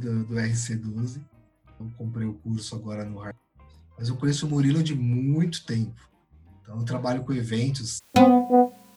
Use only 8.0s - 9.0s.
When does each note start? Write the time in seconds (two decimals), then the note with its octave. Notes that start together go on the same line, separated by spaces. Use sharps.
8.16 B3 C4
8.51 B3